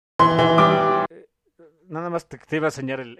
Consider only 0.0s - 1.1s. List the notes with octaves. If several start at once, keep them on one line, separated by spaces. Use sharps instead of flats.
E3 C6
E3
G3 D6